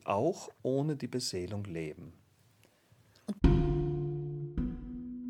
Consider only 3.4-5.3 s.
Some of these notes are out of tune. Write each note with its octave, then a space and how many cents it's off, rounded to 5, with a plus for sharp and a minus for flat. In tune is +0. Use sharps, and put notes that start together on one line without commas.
D3 -15 F4 +0
B3 +0 E4 +40